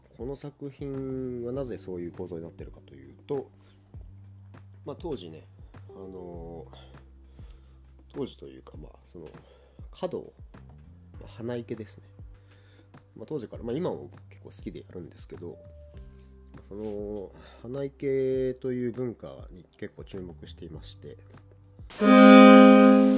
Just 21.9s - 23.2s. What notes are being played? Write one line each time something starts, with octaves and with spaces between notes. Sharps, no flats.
G#3 C4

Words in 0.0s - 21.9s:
この作品はなぜそういう構造になってるかというと、まあ、当時ねあのー、当時というかまあその角を、まあ、花池ですね、まあ、当時から、まあ、今も結構好きでやるんですけどその花池という文化に結構注目していまして